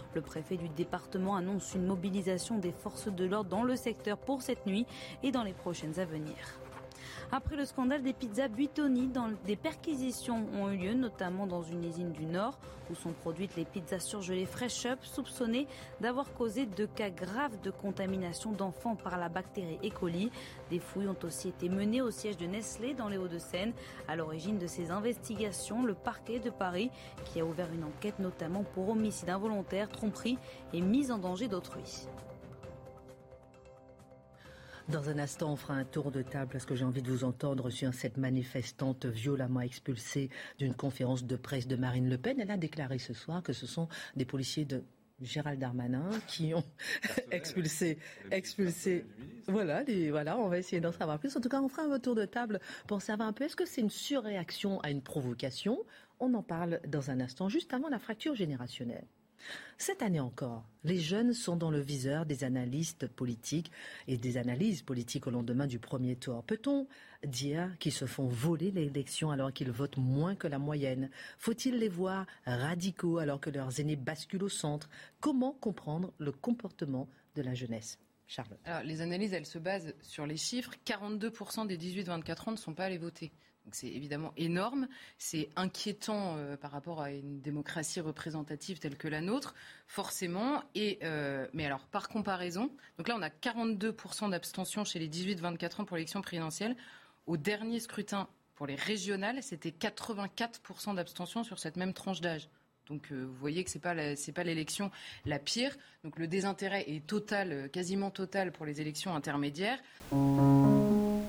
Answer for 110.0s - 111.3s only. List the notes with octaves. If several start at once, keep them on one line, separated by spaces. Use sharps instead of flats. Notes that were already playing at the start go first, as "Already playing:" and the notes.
C#3
C#3
G#3
G#3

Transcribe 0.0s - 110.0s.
Le préfet du département annonce une mobilisation des forces de l'ordre dans le secteur pour cette nuit et dans les prochaines à venir. Après le scandale des pizzas Buitoni, des perquisitions ont eu lieu, notamment dans une usine du Nord, où sont produites les pizzas surgelées Fresh Up, soupçonnées d'avoir causé deux cas graves de contamination d'enfants par la bactérie E. coli. Des fouilles ont aussi été menées au siège de Nestlé dans les Hauts-de-Seine. À l'origine de ces investigations, le parquet de Paris, qui a ouvert une enquête notamment pour homicide involontaire, tromperie et mise en danger d'autrui. Dans un instant, on fera un tour de table parce que j'ai envie de vous entendre sur cette manifestante violemment expulsée d'une conférence de presse de Marine Le Pen. Elle a déclaré ce soir que ce sont des policiers de Gérald Darmanin qui ont expulsé, expulsé. Voilà, les, voilà, on va essayer d'en savoir plus. En tout cas, on fera un tour de table pour savoir un peu est-ce que c'est une surréaction à une provocation? On en parle dans un instant, juste avant la fracture générationnelle. Cette année encore, les jeunes sont dans le viseur des analystes politiques et des analyses politiques au lendemain du premier tour. Peut-on dire qu'ils se font voler l'élection alors qu'ils votent moins que la moyenne? Faut-il les voir radicaux alors que leurs aînés basculent au centre? Comment comprendre le comportement de la jeunesse? Charles. les analyses, se basent sur les chiffres. 42% des 18-24 ans ne sont pas allés voter c'est évidemment énorme, c'est inquiétant euh, par rapport à une démocratie représentative telle que la nôtre, forcément. Et, euh, mais alors, par comparaison, donc là, on a 42% d'abstention chez les 18-24 ans pour l'élection présidentielle. Au dernier scrutin pour les régionales, c'était 84% d'abstention sur cette même tranche d'âge. Donc euh, vous voyez que ce n'est pas l'élection la pire. Donc le désintérêt est total, quasiment total pour les élections intermédiaires.